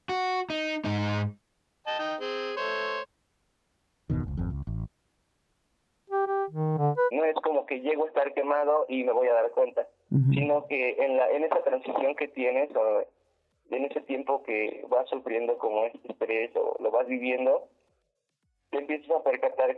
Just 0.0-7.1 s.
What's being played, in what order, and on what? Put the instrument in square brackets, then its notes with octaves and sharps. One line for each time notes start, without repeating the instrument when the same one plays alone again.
[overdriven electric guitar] F#4
D#4
G#2 D#4
[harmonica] D#5 G5 A5
D#4 G5
C4 G#4
A3 C5 C#5
[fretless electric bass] G1 E2 B2 D#3
F1 C#2
G#1 F2
C#2
A1
[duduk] G4
G4
D#3
D3
B4